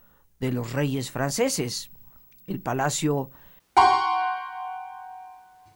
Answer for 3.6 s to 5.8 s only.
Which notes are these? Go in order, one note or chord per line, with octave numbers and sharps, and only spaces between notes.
F#5 G5 A#5 C6 C#6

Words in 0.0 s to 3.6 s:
de los Reyes franceses, el Palacio